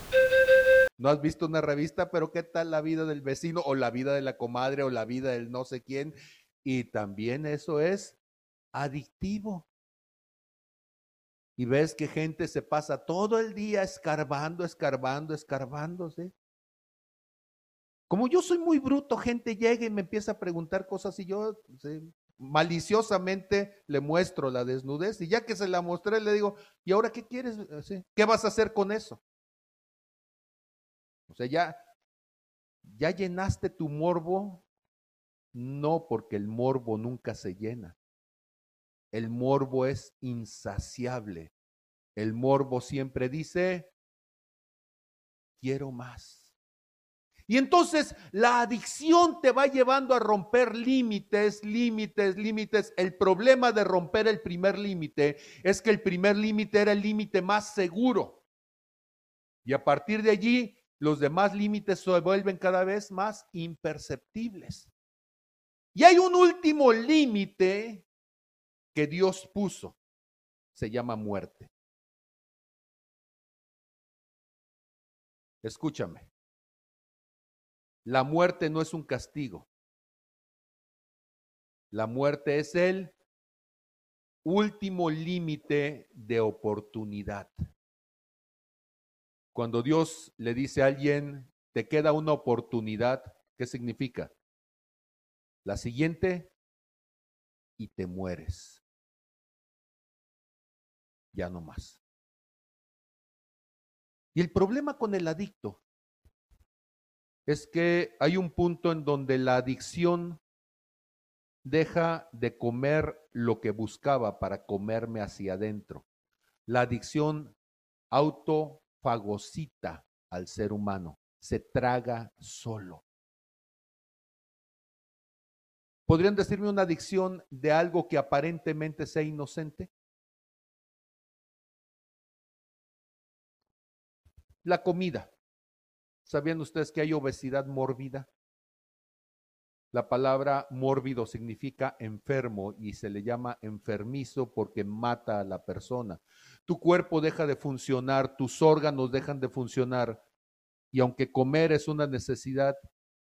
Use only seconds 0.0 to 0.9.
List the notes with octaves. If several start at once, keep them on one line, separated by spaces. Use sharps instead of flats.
C5
C5
C5
C5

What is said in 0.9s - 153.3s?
No has visto una revista, pero ¿qué tal la vida del vecino o la vida de la comadre o la vida del no sé quién? Y también eso es adictivo. Y ves que gente se pasa todo el día escarbando, escarbando, escarbándose. Como yo soy muy bruto, gente llega y me empieza a preguntar cosas y yo maliciosamente le muestro la desnudez y ya que se la mostré le digo, ¿y ahora qué quieres? ¿Qué vas a hacer con eso? O sea, ya, ya llenaste tu morbo no, porque el morbo nunca se llena. El morbo es insaciable. El morbo siempre dice, quiero más. Y entonces la adicción te va llevando a romper límites, límites, límites. El problema de romper el primer límite es que el primer límite era el límite más seguro. Y a partir de allí, los demás límites se vuelven cada vez más imperceptibles. Y hay un último límite que Dios puso. Se llama muerte. Escúchame. La muerte no es un castigo. La muerte es el último límite de oportunidad. Cuando Dios le dice a alguien, te queda una oportunidad, ¿qué significa? La siguiente, y te mueres. Ya no más. Y el problema con el adicto es que hay un punto en donde la adicción deja de comer lo que buscaba para comerme hacia adentro. La adicción autofagocita al ser humano, se traga solo. ¿Podrían decirme una adicción de algo que aparentemente sea inocente? La comida. ¿Sabían ustedes que hay obesidad mórbida? La palabra mórbido significa enfermo y se le llama enfermizo porque mata a la persona. Tu cuerpo deja de funcionar, tus órganos dejan de funcionar y aunque comer es una necesidad,